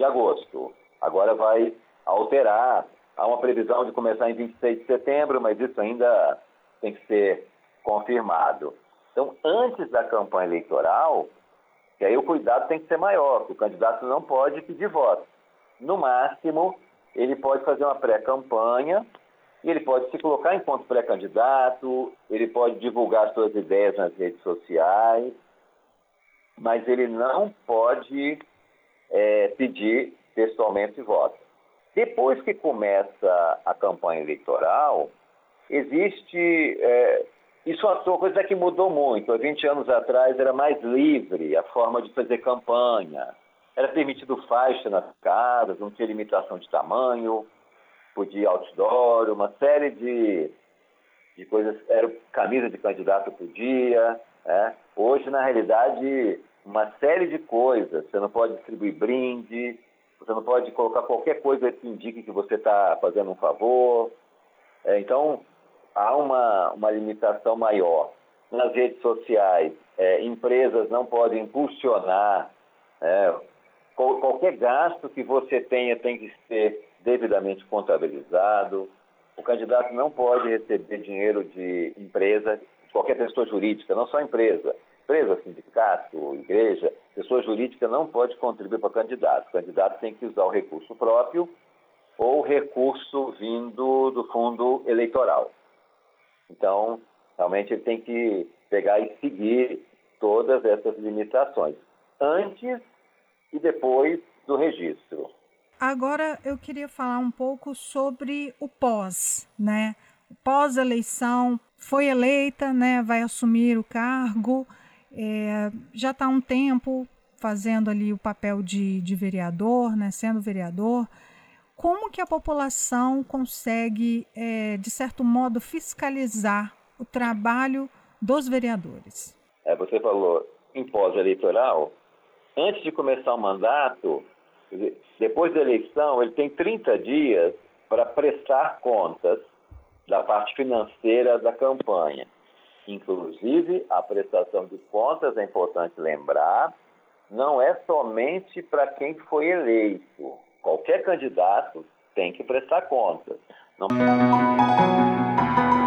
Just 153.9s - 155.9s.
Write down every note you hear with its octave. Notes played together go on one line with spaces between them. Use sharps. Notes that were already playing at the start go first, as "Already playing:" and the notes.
Already playing: B2 D#5
B3
F#5
B2
B5
B2
B2 G#5
F#5
F#3 G#5
B2
B2
D#2 B5
B3 B5
B5